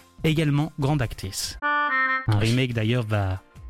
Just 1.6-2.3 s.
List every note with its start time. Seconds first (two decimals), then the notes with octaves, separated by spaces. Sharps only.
1.63 D4
1.90 C4
2.07 C4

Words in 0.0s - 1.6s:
également grande actrice.